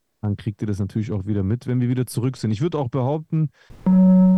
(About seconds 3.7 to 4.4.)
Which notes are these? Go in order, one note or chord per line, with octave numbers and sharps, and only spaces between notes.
F#3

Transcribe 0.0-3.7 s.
dann kriegt ihr das natürlich auch wieder mit, wenn wir wieder zurück sind. Ich würde auch behaupten,